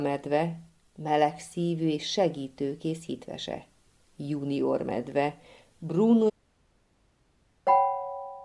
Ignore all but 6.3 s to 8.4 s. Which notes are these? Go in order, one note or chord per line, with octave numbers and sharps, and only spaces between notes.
C#5 F#5 G5 B5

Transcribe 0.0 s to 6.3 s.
medve, meleg szívű és segítőkész hitvese, Junior medve, Bruno